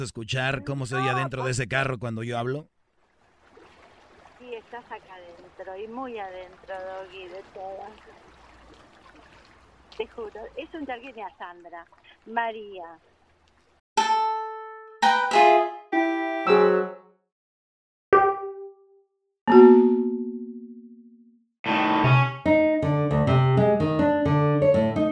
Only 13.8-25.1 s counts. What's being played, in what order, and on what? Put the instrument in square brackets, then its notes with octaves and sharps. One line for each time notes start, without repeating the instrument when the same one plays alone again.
[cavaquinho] A4
B4 G5 A#5
F4 G#4 E5
[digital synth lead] E4 [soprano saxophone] G4
[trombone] F#3 [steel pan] G#4 E6 [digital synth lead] C5
[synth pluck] G4
[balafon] A#3 B3 F#4
[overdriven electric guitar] A2 D#3
[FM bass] C3 [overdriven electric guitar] C#4
[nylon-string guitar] D#4
D3
D2
C3
G#3
D#3
D4
D3
C#5
A2
D#4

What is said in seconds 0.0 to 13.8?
escuchar cómo se oye adentro de ese carro cuando yo hablo. Sí, estás acá adentro y muy adentro, Doggy, de todas. Te juro, es un charquito a Sandra, María.